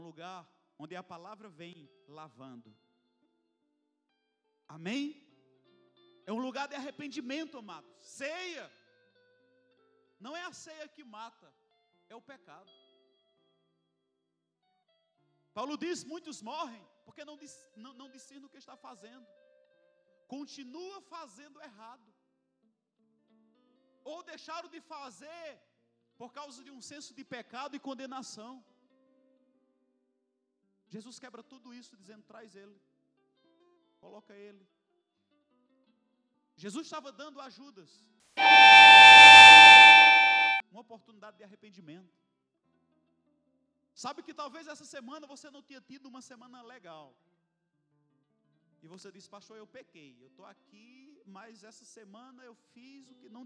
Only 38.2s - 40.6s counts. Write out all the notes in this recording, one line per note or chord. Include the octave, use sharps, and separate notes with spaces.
G5 A5